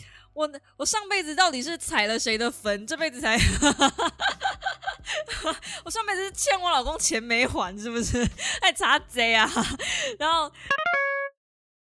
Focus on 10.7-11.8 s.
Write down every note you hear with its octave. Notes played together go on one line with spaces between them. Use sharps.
C#5
D#5
F5
C#5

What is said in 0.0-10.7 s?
我我上辈子到底是踩了谁的坟，这辈子才。我上辈子欠我老公钱没还，是不是？爱查贼啊！然后